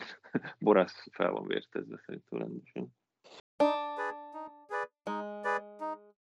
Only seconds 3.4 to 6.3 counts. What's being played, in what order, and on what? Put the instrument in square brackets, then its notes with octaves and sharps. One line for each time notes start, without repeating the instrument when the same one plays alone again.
[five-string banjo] D4 [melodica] D#4
[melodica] G#4 B4 D5
D#4
G#4 B4 D5
[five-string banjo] G#3 [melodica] D#4
[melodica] G#4 B4 D5
D#4